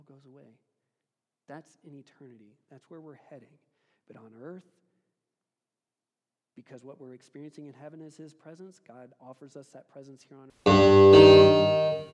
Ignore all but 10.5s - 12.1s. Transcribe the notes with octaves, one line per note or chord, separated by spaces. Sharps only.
G2
D#3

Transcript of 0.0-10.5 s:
goes away. That's in eternity. That's where we're heading. But on earth, Because what we're experiencing in heaven is His presence. God offers us that presence here on